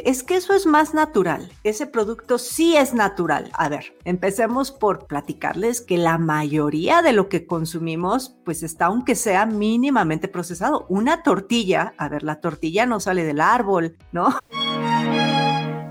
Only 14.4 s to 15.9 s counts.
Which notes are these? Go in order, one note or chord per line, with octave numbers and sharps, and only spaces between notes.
D#3 A#3 C#4 C#6
A#5
G#5